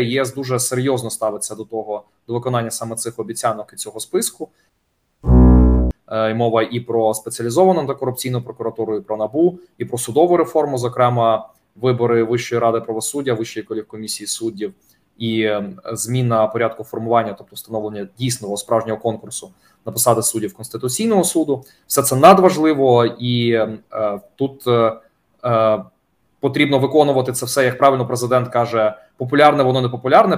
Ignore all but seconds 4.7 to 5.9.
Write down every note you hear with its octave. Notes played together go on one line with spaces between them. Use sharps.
B1